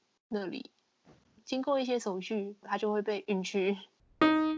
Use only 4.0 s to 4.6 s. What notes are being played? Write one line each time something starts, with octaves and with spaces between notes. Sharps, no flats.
D#4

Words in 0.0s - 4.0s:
那里，嗯、经过一些手续，它就会被运去